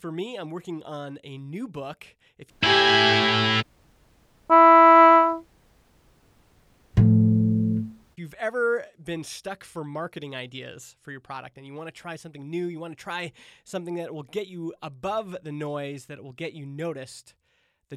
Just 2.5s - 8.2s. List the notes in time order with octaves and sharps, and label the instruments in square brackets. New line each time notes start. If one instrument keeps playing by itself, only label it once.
[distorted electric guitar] A2 E4 [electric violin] G4 G#5
[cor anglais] E4
[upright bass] A2 F3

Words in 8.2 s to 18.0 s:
you've ever been stuck for marketing ideas for your product and you want to try something new, you want to try something that will get you above the noise, that will get you noticed, the